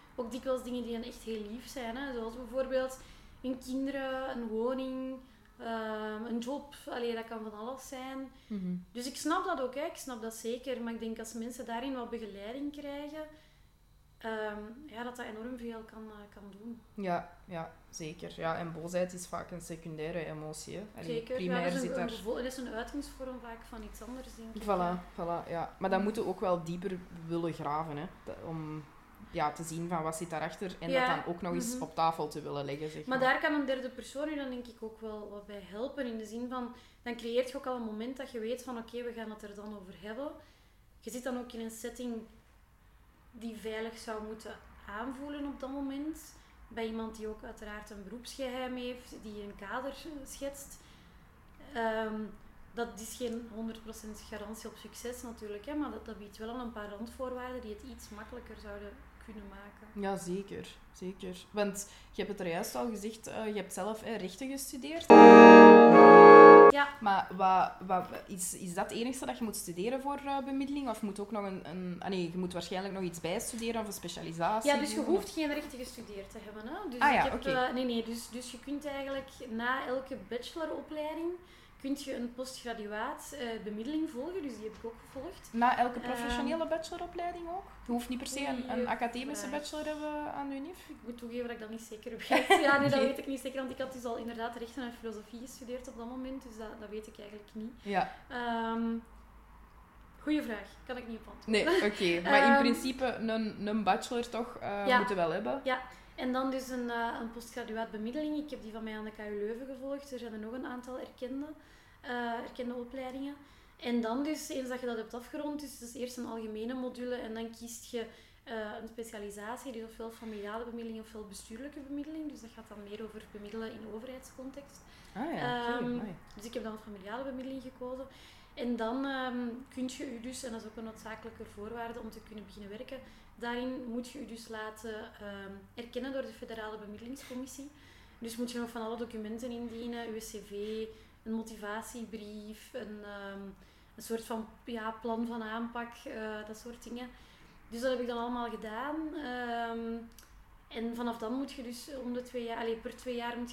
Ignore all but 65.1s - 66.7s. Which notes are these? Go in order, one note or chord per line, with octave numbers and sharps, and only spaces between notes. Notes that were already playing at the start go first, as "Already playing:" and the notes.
Already playing: G3 A#3 D#4 G#4
F3 A#3 D#4 G#4 C#5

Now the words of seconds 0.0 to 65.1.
Ook dikwijls dingen die hen echt heel lief zijn. Hè? Zoals bijvoorbeeld hun kinderen, een woning, ehm, een job. Allee, dat kan van alles zijn. Mhm. Dus ik snap dat ook, hè. ik snap dat zeker. Maar ik denk als mensen daarin wat begeleiding krijgen, ehm, ja, dat dat enorm veel kan, eh, kan doen. Ja, ja, zeker. Ja, en boosheid is vaak een secundaire emotie. Hè. Allee, Zeker. Primair ja, dat is zit een, daar... dat is een uitingsvorm vaak van iets anders, denk ik. Voilà, voilà, ja. Maar dan moeten we ook wel dieper willen graven, hè. Om ja, te zien van wat zit daarachter en Ja, dat dan ook nog eens mhm. op tafel te willen leggen, zeg Maar daar kan een derde persoon u dan denk ik ook wel wat bij helpen. In de zin van, dan creëert je ook al een moment dat je weet van oké, we gaan het er dan over hebben. Je zit dan ook in een setting die veilig zou moeten aanvoelen op dat moment. Bij iemand die ook uiteraard een beroepsgeheim heeft, die een kader schetst. Ehm, dat is geen 100% garantie op succes natuurlijk, hè, maar dat, dat biedt wel al een paar randvoorwaarden die het iets makkelijker zouden kunnen maken. Ja, zeker. Zeker. Want je hebt het er juist al gezegd, eh, je hebt zelf eh, rechten gestudeerd.